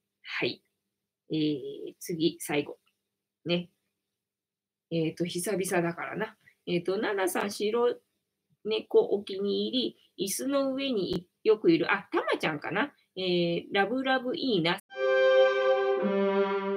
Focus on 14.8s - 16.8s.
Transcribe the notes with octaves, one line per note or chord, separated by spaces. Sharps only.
G4 C5 G5
G3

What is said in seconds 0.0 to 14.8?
はい。えー、次、最後。ね。えっ、ー、と、久々だからな。えっ、ー、と、ナナさん、白猫お気に入り、椅子の上によくいる、あ、たまちゃんかな？えー、ラブラブいいな。